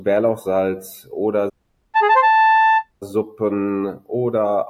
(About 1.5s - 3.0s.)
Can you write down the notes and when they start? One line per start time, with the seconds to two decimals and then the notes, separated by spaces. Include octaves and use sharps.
1.95 A5
2.02 G#4
2.09 A5
2.16 C5
2.23 A5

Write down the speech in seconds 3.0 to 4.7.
Suppen oder